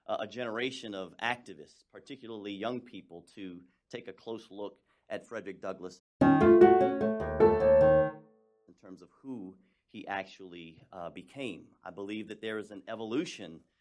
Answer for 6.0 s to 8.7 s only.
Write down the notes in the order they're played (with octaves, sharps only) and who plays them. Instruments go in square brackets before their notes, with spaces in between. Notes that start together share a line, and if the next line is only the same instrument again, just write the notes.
[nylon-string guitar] D#3 [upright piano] C#4
[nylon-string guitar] A3 [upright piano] F4
[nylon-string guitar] A3 [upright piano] F#4
[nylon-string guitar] C#4
A3
D#2
[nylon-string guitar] A3 [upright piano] A4
[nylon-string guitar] D#2
D#3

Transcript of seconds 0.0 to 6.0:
a generation of activists, particularly young people, to take a close look at Frederick Douglass